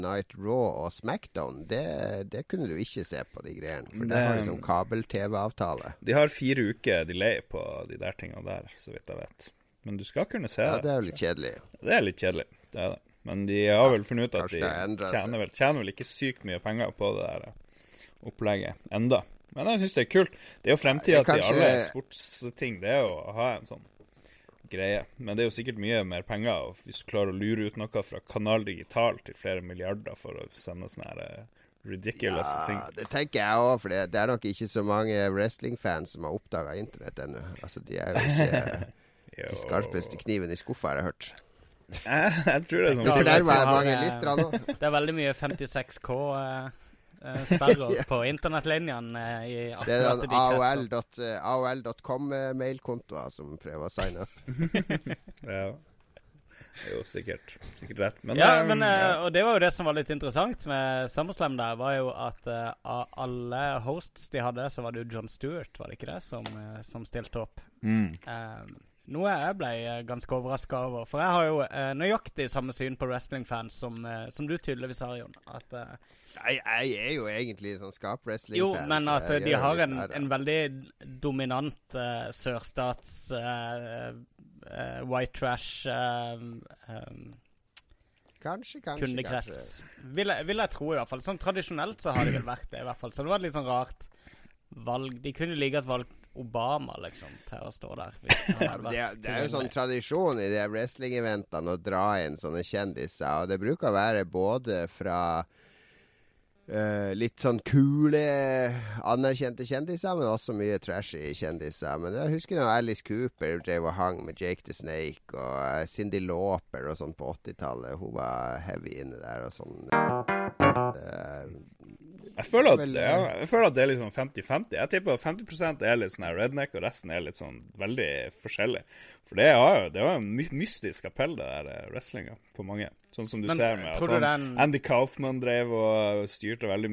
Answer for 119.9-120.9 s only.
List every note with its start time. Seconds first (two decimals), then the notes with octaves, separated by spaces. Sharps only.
119.92 D#3 G3 A#3
120.09 B2
120.28 G3 F4 B4
120.60 G1 C#3 G3 C#4 D4 C#5
120.76 B2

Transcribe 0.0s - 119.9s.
Night Raw og Smackdown. Det, det kunne du ikke se på de greiene. For det var liksom kabel-TV-avtale. De har fire uker delay på de der tingene der, så vidt jeg vet. Men du skal kunne se Ja, det. det er jo litt kjedelig. Det er litt kjedelig, det er det. Men de har vel funnet ut at de det tjener vel, tjener vel ikke sykt mye penger på det der eh, opplegget enda. Men jeg syns det er kult. Det er jo fremtida Ja, til kanskje- alle sportsting, det er jo å ha en sånn greie. Men det er jo sikkert mye mer penger og hvis du klarer å lure ut noe fra Kanal Digital til flere milliarder for å sende sånne her ridiculous ridiculous ting. Ja, det tenker jeg òg, for det, er nok ikke så mange wrestling-fans som har oppdaga internett ennå. Altså, de er jo ikke Jo. de skarpeste kniven i skuffa, har jeg hørt. Jeg, tror det er sånn er eh. Det er veldig mye 56K eh, eh, ja. på internettlinjene eh, i Det er den. AOL.com-mailkontoer som prøver å signe opp. Ja. Det er jo sikkert, sikkert rett. Men, Ja, eh, men, ja. eh, og det var jo det som var litt interessant med SummerSlam der, var jo at uh, av alle hosts de hadde, så var det jo John Stewart, var det ikke det, som, eh, som stilte opp. mm. Eh, noe jeg ble eh, ganske overraska over. For jeg har jo eh, nøyaktig samme syn på wrestlingfans som, eh, som du tydeligvis har, Jon. At eh, Jeg, jeg er jo egentlig sånn skap-wrestling-fan. Jo, men at de har en, en veldig dominant eh, sørstats eh, white trash Kanskje, kanskje, kundekrets. kanskje. Vil jeg, vil jeg tro, i hvert fall. Sånn tradisjonelt så har det vel vært det, i hvert fall. Så det var et litt sånn rart valg. De kunne like godt valgt Obama, liksom, til å stå der. Ja, det, det er jo sånn tradisjon i de wrestling-eventene å dra inn sånne kjendiser. Og det bruker å være både fra eh, litt sånn kule, anerkjente kjendiser, men også mye trashy kjendiser. Men jeg husker når Alice Cooper drev og hang med Jake the Snake, og uh, Cindy Lauper og sånn på 80-tallet. Hun var heavy inne der og sånn.